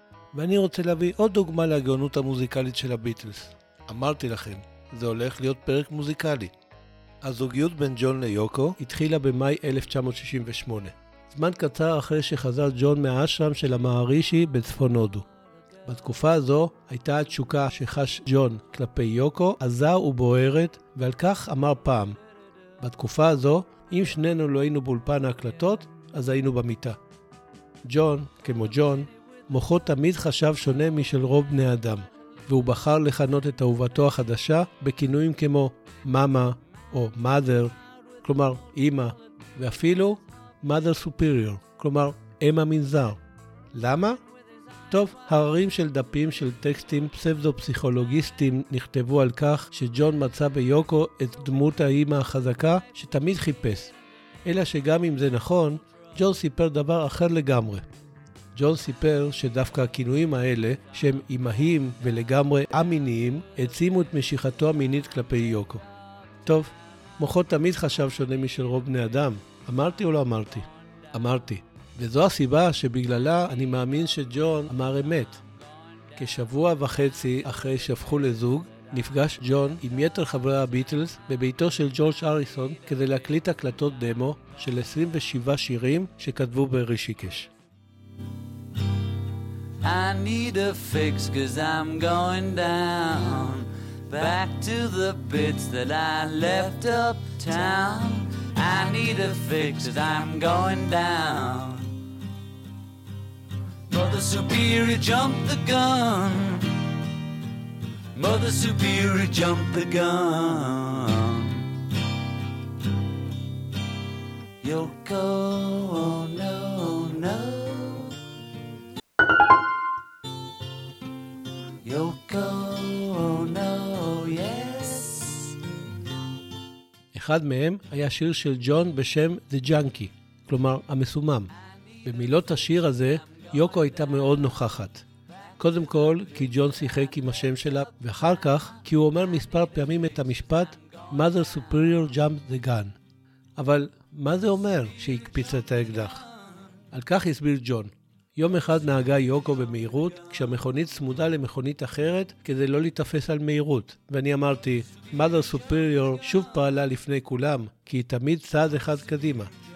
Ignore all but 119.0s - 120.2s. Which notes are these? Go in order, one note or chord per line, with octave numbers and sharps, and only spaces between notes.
F#6
F6
G#5
C6